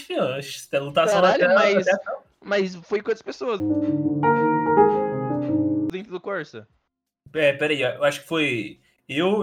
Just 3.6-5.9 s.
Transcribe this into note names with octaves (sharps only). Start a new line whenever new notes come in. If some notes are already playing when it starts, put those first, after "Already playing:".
Already playing: G#2
D4
D3
D3
A#3 A#4
D#3
D#3
A#4
G#3 G#4
C4
C3
D4
G#2